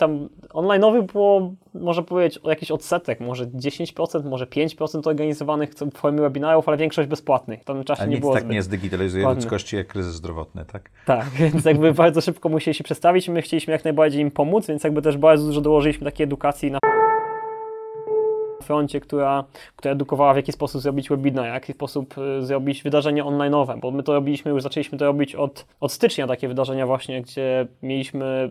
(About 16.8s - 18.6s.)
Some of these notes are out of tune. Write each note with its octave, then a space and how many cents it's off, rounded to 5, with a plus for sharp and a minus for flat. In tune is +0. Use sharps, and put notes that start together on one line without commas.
A4 +5
A4 -20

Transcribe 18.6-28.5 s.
froncie, która, która edukowała w jaki sposób zrobić webinar, w jaki sposób y, zrobić wydarzenie online'owe, bo my to robiliśmy, już zaczęliśmy to robić od, od stycznia takie wydarzenia właśnie, gdzie mieliśmy